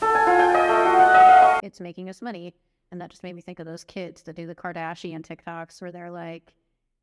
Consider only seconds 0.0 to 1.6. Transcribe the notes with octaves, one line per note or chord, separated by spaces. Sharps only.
A4
G#5
F4
G5
D#5
A3
F#4
F#5
D#5
F5
C#6